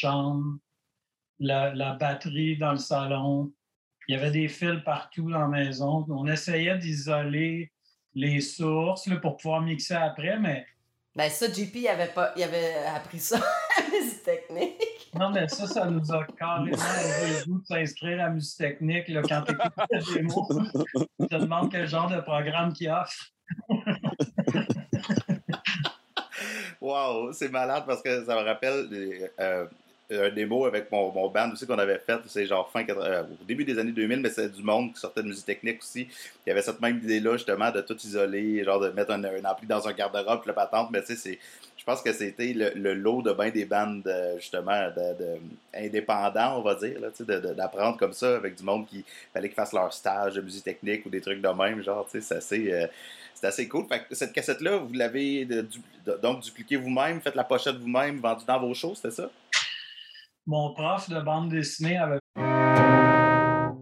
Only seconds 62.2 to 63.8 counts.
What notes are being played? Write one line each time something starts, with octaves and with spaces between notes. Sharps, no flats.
C3 D#4
D#2 B2 C4